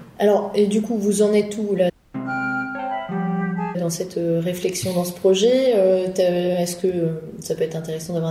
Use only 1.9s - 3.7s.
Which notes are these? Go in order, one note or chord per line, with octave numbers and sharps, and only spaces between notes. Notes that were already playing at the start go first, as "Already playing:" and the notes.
C3 G#3 C4
G5 F6 F#6
C5 C#5 G5 A5
E5 B5
F3 G3 G4 F#5
G#4 G#5 A5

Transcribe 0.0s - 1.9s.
Alors, et du coup, vous en êtes où là